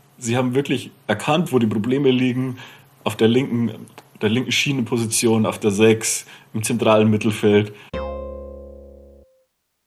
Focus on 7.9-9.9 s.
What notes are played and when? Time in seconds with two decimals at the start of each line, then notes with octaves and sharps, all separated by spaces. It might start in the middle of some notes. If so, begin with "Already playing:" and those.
7.94 C#2 C5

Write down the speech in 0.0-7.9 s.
sie haben wirklich erkannt, wo die Probleme liegen, auf der linken, der linken Schienenposition, auf der 6, im zentralen Mittelfeld.